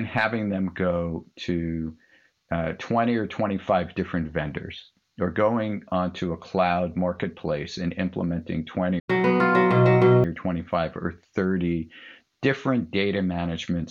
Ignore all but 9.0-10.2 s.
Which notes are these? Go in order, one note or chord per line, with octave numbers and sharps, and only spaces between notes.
F#3
B3
F4
F#3
B2
F#3
B2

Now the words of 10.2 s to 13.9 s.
or 25 or 30 different data management